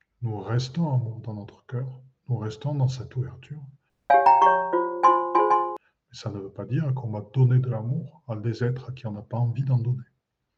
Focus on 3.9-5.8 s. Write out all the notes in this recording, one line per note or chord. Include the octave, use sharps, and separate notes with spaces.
G4 C#5 F5 G#5
G5 A#5
G4 C#5 A#5 C#6
F4 C5
F4 C5 G#5 C6
F4 G#4 C5 G#5 C6
G#5 C6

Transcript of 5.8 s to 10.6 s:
Mais ça ne veut pas dire qu'on va donner de l'amour à des êtres à qui on n'a pas envie d'en donner.